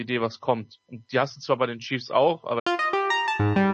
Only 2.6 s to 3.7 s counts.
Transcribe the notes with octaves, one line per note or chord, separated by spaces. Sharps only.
F4
D#5
G4
A#5
A5
G#2
G3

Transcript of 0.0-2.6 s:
Idee, was kommt. Und die hast du zwar bei den Chiefs auch, aber